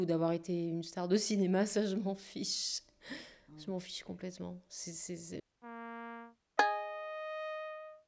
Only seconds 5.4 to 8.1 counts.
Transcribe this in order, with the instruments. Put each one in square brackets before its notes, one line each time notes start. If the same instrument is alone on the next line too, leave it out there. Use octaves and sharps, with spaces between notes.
[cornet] A#3
[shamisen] G#4 [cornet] D#5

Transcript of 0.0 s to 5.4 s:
ou d'avoir été une star de cinéma ça je m'en fiche Je m'en fiche complètement. C'est